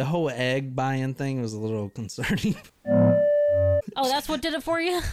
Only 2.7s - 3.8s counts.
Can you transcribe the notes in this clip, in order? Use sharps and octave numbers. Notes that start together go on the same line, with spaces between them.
A2 F3 G#3 B3 D5
F#2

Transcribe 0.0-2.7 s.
The whole egg buying thing was a little concerning.